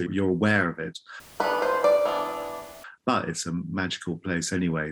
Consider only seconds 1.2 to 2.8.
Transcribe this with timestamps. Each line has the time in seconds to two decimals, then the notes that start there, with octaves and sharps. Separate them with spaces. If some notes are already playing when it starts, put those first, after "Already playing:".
1.40 E3 B3 D4 B4
1.62 C5
1.84 D5
2.06 E3 B3 D4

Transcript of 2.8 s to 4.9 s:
But it's a magical place anyway.